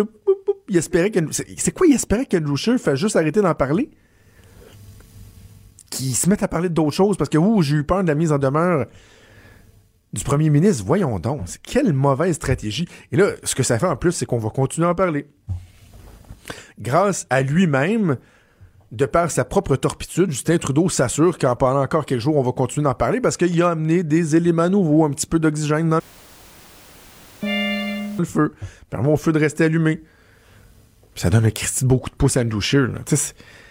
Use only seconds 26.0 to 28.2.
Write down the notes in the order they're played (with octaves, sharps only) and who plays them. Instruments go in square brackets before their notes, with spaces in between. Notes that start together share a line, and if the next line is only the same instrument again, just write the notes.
[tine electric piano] G#3 [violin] D5 F5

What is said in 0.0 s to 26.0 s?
boum, boum, Il espérait que. C'est quoi, il espérait que Scheer fasse juste arrêter d'en parler? Qu'ils se mettent à parler d'autres choses parce que, ouh, j'ai eu peur de la mise en demeure du premier ministre. Voyons donc. Quelle mauvaise stratégie. Et là, ce que ça fait en plus, c'est qu'on va continuer à en parler. Grâce à lui-même, de par sa propre torpitude, Justin Trudeau s'assure qu'en parlant encore quelques jours, on va continuer d'en parler parce qu'il a amené des éléments nouveaux, un petit peu d'oxygène dans